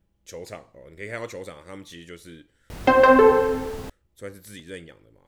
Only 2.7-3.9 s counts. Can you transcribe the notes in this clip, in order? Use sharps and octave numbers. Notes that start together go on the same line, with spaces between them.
C4 C5
C4 C5
A4